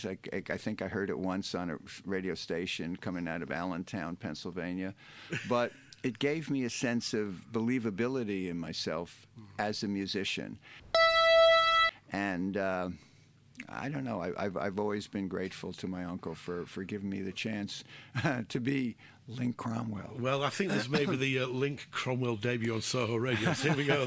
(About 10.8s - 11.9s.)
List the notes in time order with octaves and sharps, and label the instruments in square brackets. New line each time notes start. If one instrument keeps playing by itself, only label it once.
[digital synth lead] E5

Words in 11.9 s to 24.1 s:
and. Uh, I don't know. I, I've I've always been grateful to my uncle for, for giving me the chance to be Link Cromwell. Well, I think there's maybe the uh, Link Cromwell debut on Soho Radio. So here we go.